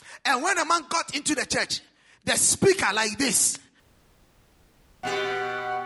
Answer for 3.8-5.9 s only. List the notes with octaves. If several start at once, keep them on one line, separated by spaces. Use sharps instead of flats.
B2 B3 G4 F#5